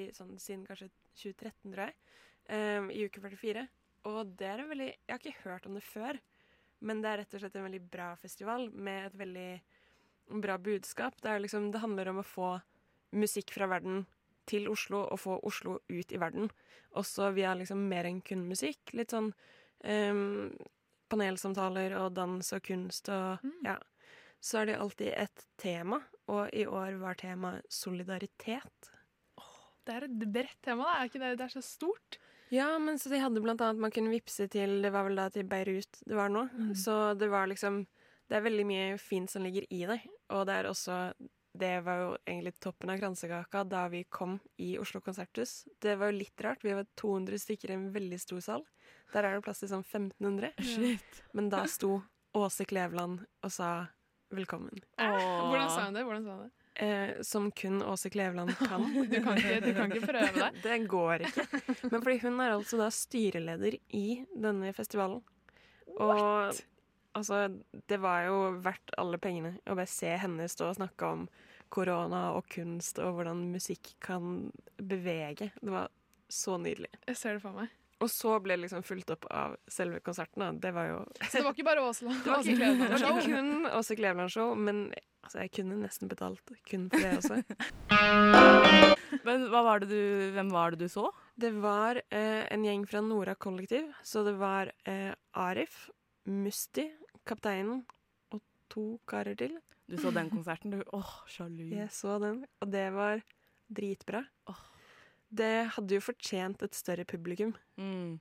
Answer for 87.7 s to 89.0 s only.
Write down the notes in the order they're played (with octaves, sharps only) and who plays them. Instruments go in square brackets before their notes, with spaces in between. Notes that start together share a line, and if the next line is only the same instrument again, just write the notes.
[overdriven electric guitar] G#3
[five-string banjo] C4 E4 F#4
[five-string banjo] G3 [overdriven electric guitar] D#4
[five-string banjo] D5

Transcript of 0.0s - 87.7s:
sånn, siden kanskje 2013, tror jeg, eh, i uke 44. Og det er en veldig Jeg har ikke hørt om det før, men det er rett og slett en veldig bra festival med et veldig bra budskap. Det, er liksom, det handler om å få musikk fra verden til Oslo og få Oslo ut i verden. Også via liksom mer enn kun musikk. Litt sånn um, panelsamtaler og dans og kunst og ja. Så er det alltid et tema, og i år var temaet solidaritet. Det er et bredt tema, da. Er ikke det? Det er så stort. Ja, men så de hadde blant annet Man kunne vippse til Det var vel da til Beirut det var nå. Så det var liksom Det er veldig mye fint som ligger i det. Og det er også Det var jo egentlig toppen av kransekaka da vi kom i Oslo konserthus. Det var jo litt rart. Vi var 200 stykker i en veldig stor sal. Der er det plass til sånn 1500. Shit. Men da sto Åse Kleveland og sa velkommen. Åh. Hvordan sa hun det? Hvordan sa hun det? Eh, som kun Åse Kleveland kan. Du kan ikke, du kan ikke prøve deg. Det går ikke. Men fordi hun er altså da styreleder i denne festivalen. Og altså, det var jo verdt alle pengene å bare se henne stå og snakke om korona og kunst og hvordan musikk kan bevege. Det var så nydelig. Jeg ser det for meg. Og så ble det liksom fulgt opp av selve konserten. Det var jo Så det var ikke bare Åsla. Det var ikke, det var ikke kun Åse Kleveland-show, men altså, jeg kunne nesten betalt kun for det også.